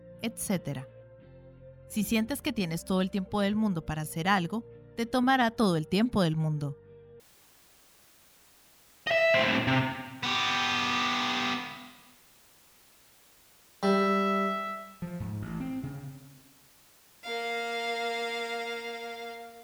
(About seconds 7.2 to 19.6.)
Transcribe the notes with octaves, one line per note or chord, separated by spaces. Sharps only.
D#5 E5
A2 C4
C3
B3 G4
G3 E5
F3
G#2
A1
C4
C#3
A#3 F5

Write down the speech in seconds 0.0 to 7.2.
etc. Si sientes que tienes todo el tiempo del mundo para hacer algo, te tomará todo el tiempo del mundo.